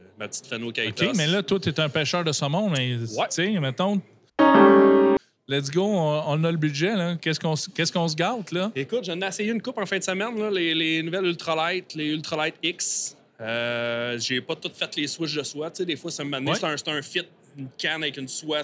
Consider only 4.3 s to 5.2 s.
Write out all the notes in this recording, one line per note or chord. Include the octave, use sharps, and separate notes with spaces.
C#4 D#4
G3 A3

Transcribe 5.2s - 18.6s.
let's go, on, a le budget, là. Qu'est-ce qu'on s- qu'est-ce qu'on se gâte, là? Écoute, j'en ai essayé une coupe en fin de semaine, là, les, les nouvelles Ultralight, les Ultralight X. Euh, j'ai pas tout fait les switches de soie. Tu sais, des fois, ça me Ouais. c'est un, c'est un fit, une canne avec une soie.